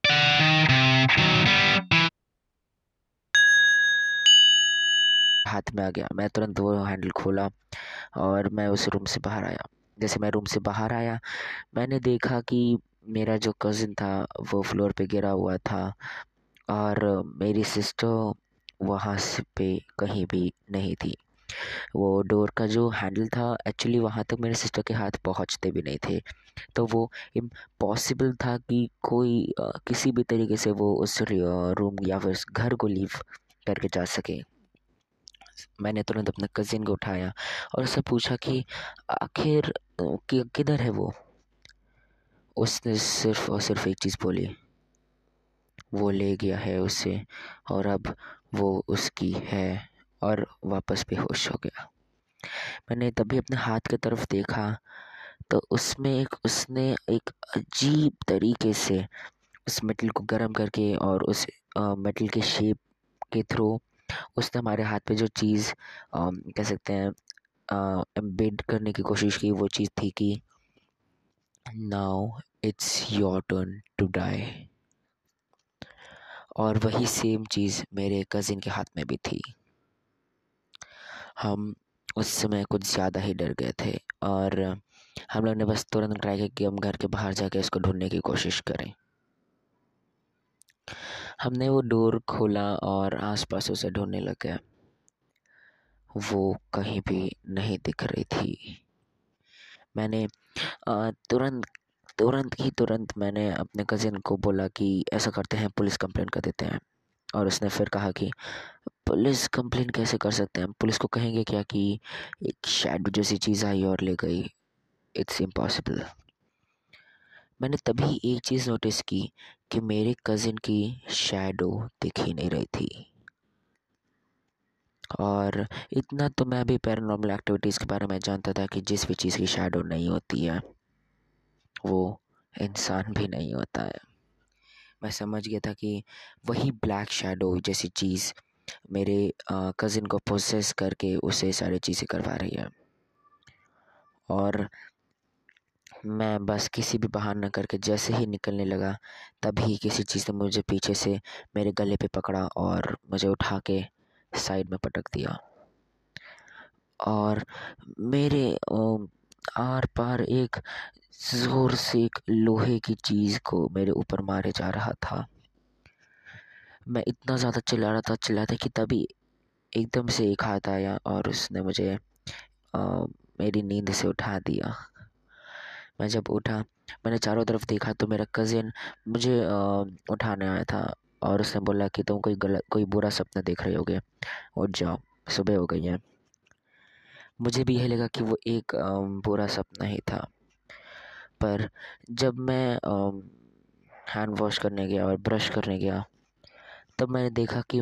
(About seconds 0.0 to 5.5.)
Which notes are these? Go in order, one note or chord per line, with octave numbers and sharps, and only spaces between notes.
D5 F#5
D#3
C3
D#3 F#3
G3 B3
E3
G#6
F#7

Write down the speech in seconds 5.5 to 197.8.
हाथ में आ गया। मैं तुरंत वो हैंडल खोला और मैं उस रूम से बाहर आया। जैसे मैं रूम से बाहर आया, मैंने देखा कि मेरा जो कज़िन था, वो फ्लोर पे गिरा हुआ था और मेरी सिस्टर वहाँ से पे कहीं भी नहीं थी। वो डोर का जो हैंडल था एक्चुअली वहाँ तक मेरे सिस्टर के हाथ पहुँचते भी नहीं थे। तो वो इम्पॉसिबल था कि कोई आ, किसी भी तरीके से वो उस रूम या फिर उस घर को लीव करके जा सके। मैंने तुरंत अपने कज़िन को उठाया और उससे पूछा कि आखिर कि, किधर है वो? उसने सिर्फ़ और सिर्फ़ एक चीज़ बोली। वो ले गया है उसे और अब वो उसकी है। और वापस बेहोश हो गया। मैंने तभी अपने हाथ की तरफ़ देखा तो उसमें एक, उसने एक अजीब तरीके से उस मेटल को गर्म करके और उस मेटल के शेप के थ्रू उसने हमारे हाथ पे जो चीज़ कह सकते हैं एम्बेड करने की कोशिश की, वो चीज़ थी कि now it's your turn to die और वही सेम चीज़ मेरे कज़िन के हाथ में भी थी। हम उस समय कुछ ज़्यादा ही डर गए थे और हम लोग ने बस तुरंत ट्राई किया कि हम घर के बाहर जाके इसको ढूँढने की कोशिश करें। हमने वो डोर खोला और आसपास उसे ढूँढने लग। गया वो कहीं भी नहीं दिख रही थी। मैंने तुरंत तुरंत ही तुरंत मैंने अपने कज़िन को बोला कि ऐसा करते हैं, पुलिस कंप्लेंट कर देते हैं। और उसने फिर कहा कि पुलिस कंप्लेन कैसे कर सकते हैं? पुलिस को कहेंगे क्या कि एक शेडो जैसी चीज़ आई और ले गई। इट्स इम्पॉसिबल मैंने तभी एक चीज़ नोटिस की कि मेरे कज़िन की शेडो दिख ही नहीं रही थी। और इतना तो मैं भी पैरानॉर्मल एक्टिविटीज़ के बारे में जानता था कि जिस भी चीज़ की शेडो नहीं होती है, वो इंसान भी नहीं होता है। मैं समझ गया था कि वही ब्लैक शेडो जैसी चीज़ मेरे कज़िन को प्रोसेस करके उसे सारी चीज़ें करवा रही है। और मैं बस किसी भी बहाना करके जैसे ही निकलने लगा, तभी किसी चीज़ ने मुझे पीछे से मेरे गले पे पकड़ा और मुझे उठा के साइड में पटक दिया। और मेरे आर पार एक ज़ोर से एक लोहे की चीज़ को मेरे ऊपर मारे जा रहा था। मैं इतना ज़्यादा चिल्ला रहा था चिल्ला था कि तभी एकदम से एक हाथ आया और उसने मुझे आ, मेरी नींद से उठा दिया। मैं जब उठा मैंने चारों तरफ़ देखा तो मेरा कज़िन मुझे आ, उठाने आया था और उसने बोला कि तुम कोई गलत कोई बुरा सपना देख रहे होगे। उठ जाओ सुबह हो गई है। मुझे भी यह लगा कि वो एक बुरा सपना ही था। पर जब मैं हैंड वॉश करने गया और ब्रश करने गया तब मैंने देखा कि